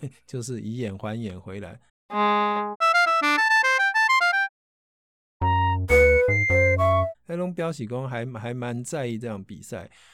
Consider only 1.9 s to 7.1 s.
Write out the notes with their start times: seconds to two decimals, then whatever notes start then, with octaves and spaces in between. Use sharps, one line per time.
2.12 G#3
2.81 E5
2.94 F5
3.06 E5
3.22 D4
3.37 A5
3.50 A5
3.64 C5
3.79 G5
3.95 A5
4.09 C6
4.21 F5
4.33 G5
5.41 F#2 A#5
5.90 D2 B4 C#7
6.28 G#2 C7
6.50 F#2 C5
6.78 E5 C#6